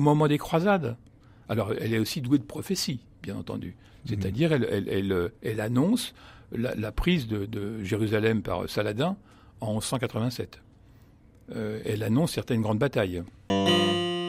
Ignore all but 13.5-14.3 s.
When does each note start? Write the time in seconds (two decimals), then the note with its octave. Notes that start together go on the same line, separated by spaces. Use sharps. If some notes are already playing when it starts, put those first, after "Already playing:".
Already playing: G2
13.66 F3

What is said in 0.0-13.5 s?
moment des croisades. Alors, elle est aussi douée de prophétie, bien entendu. C'est-à-dire, elle, elle, elle, elle, annonce la, la prise de, de, Jérusalem par Saladin en 187. Euh, elle annonce certaines grandes batailles